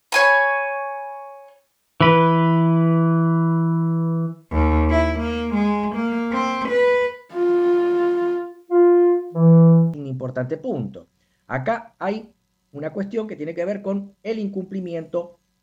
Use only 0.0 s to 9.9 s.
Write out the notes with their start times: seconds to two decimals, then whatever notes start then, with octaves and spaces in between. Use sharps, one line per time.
0.12 C#5 G#5 B5
2.01 E3 B4
4.52 D#2
4.90 E4
5.20 A#3
5.54 G#3
5.96 A#3
6.32 C4
6.69 B4
7.34 F4
8.70 F4
9.34 E3